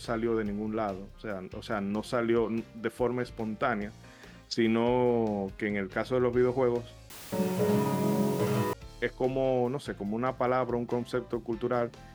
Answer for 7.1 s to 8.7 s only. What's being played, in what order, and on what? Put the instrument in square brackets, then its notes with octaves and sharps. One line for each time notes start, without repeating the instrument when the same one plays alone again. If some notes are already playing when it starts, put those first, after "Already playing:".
[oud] D3 [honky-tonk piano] F#3
[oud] C#3
[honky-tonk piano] G#2 G#3 [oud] B2
[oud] C#3
[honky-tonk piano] F#3
E3
F#3
[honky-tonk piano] G#2 G#3 [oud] B2
[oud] C#3
B2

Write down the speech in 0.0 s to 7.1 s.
salió de ningún lado, o sea, o sea, no salió de forma espontánea, sino que en el caso de los videojuegos